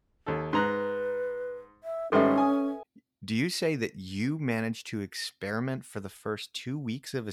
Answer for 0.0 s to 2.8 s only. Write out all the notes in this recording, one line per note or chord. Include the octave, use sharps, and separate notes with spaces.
D#2 A4
G#2 B4 A#5 F#6
E5
G#1 G#2 G3 C#4 A4 B4 E5
G#5 D#6